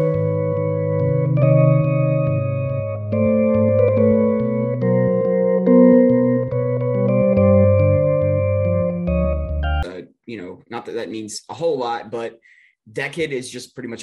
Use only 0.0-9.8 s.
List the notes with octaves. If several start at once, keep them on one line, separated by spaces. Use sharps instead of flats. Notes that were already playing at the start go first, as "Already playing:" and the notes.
Already playing: D#3 B4 C#5
G#2
D#3
C3
D5
D#3 C#5 D#5
C3
G#2
G#2
A3 C5 D5
G#2
B4
C5
A3 B4 C#5
B2
F#3 A#4 C5
F#3
B3 A#4 C5
B2
B2 B4 C#5
B4 C#5
G3
C5 D5
G2 C5 D5
D3
G2
F3
D2 C#5 D#5
D2
F5 G5